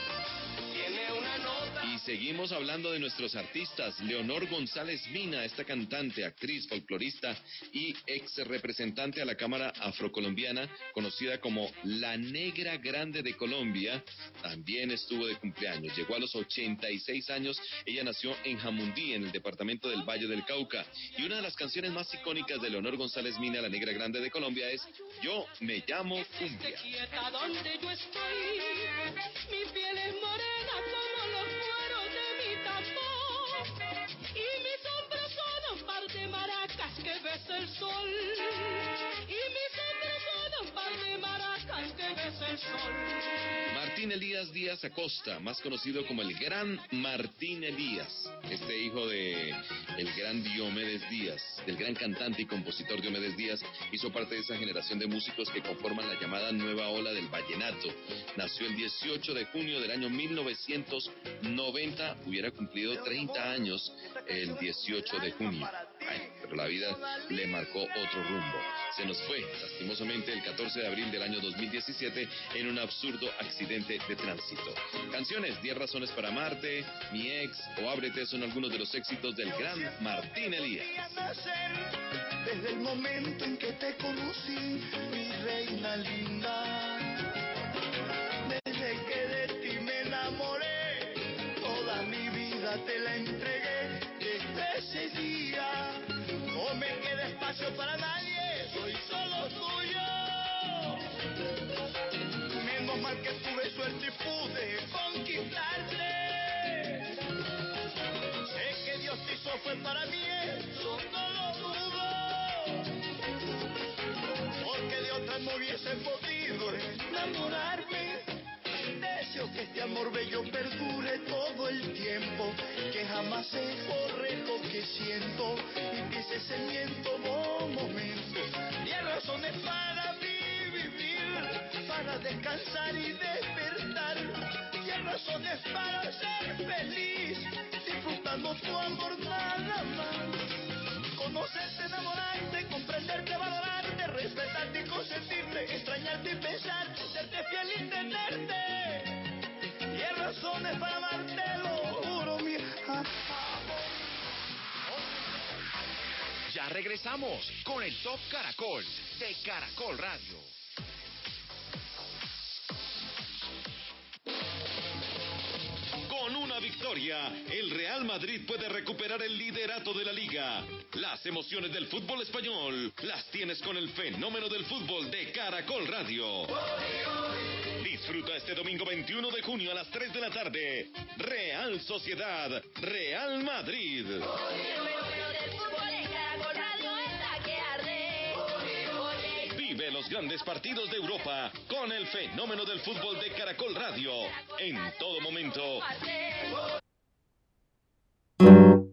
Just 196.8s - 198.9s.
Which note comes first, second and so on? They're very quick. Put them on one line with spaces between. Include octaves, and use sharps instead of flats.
F#3 G2 G3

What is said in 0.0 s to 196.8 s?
Tiene una nota. Seguimos hablando de nuestros artistas. Leonor González Mina, esta cantante, actriz, folclorista y ex representante a la Cámara Afrocolombiana, conocida como La Negra Grande de Colombia, también estuvo de cumpleaños. Llegó a los 86 años. Ella nació en Jamundí, en el departamento del Valle del Cauca. Y una de las canciones más icónicas de Leonor González Mina, La Negra Grande de Colombia, es Yo me llamo Cumbia. El sol. Martín Elías Díaz Acosta, más conocido como el Gran Martín Elías, este hijo de el gran Diomedes Díaz, del gran cantante y compositor Diomedes Díaz, hizo parte de esa generación de músicos que conforman la llamada nueva ola del vallenato. Nació el 18 de junio del año 1990, hubiera cumplido 30 años el 18 de junio. Pero la vida le marcó otro rumbo. Se nos fue, lastimosamente, el 14 de abril del año 2017 en un absurdo accidente de tránsito. Canciones, 10 razones para amarte, Mi ex o Ábrete son algunos de los éxitos del gran Martín Elías. desde el momento en que te conocí, mi reina linda. Desde que de ti me enamoré, toda mi vida te la entregué. Desde ese día, no me queda espacio para nadie, soy solo tuyo. Mal que tuve suerte y pude conquistarte. Sé que Dios te hizo fue para mí, eso no lo dudo. Porque de otra no hubiese podido enamorarme. Deseo que este amor bello perdure todo el tiempo, que jamás se borre lo que siento y que ese en todo momento. Y hay razones para mí vivir, para descansar y despertar. Y hay razones para ser feliz, disfrutando tu amor nada más. Conocerte, enamorarte, comprenderte, valorarte, respetarte y consentirte, extrañarte y pensar, serte fiel y tenerte. Y hay razones para amarte, lo juro, mi amor. Ya regresamos con el Top Caracol de Caracol Radio. Con una victoria, el Real Madrid puede recuperar el liderato de la liga. Las emociones del fútbol español las tienes con el fenómeno del fútbol de Caracol Radio. Disfruta este domingo 21 de junio a las 3 de la tarde. Real Sociedad, Real Madrid. Vive los grandes partidos de Europa con el fenómeno del fútbol de Caracol Radio. En todo momento,